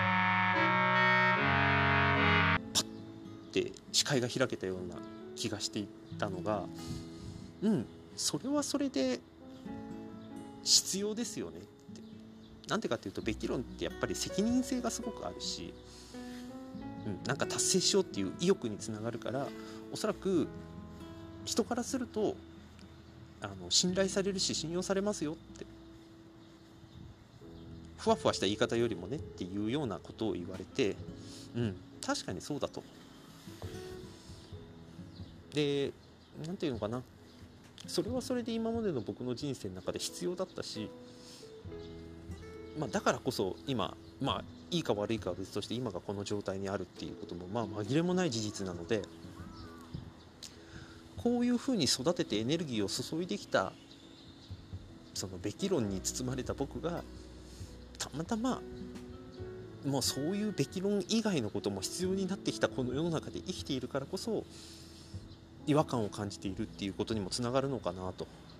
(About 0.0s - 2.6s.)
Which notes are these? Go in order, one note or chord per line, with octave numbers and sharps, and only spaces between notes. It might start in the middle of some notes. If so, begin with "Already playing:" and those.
Already playing: G#2 F#3
B2 F#3 E4
F#4
F#2 C#3 G#3
F#2 E3 G#3 G#4